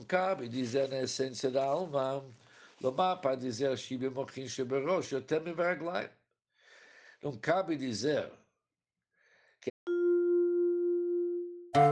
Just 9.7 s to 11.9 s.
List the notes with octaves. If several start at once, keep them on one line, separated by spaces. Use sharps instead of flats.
F4
D3 F5